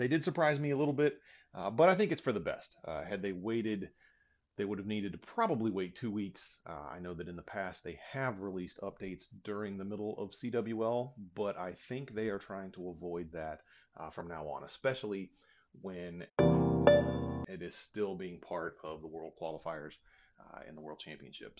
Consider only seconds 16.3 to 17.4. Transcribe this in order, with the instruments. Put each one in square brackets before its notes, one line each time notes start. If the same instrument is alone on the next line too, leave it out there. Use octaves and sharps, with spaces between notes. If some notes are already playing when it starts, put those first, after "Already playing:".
[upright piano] E2 C3 E3 G3 A#3 [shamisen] D5
[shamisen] D5